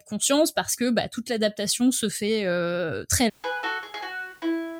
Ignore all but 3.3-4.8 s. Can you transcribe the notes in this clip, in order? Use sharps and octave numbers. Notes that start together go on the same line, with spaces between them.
G#4 B4
F#4 A4
G#4
G#4
F#4
E4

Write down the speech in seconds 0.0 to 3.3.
conscience parce que bah, toute l'adaptation se fait euh, très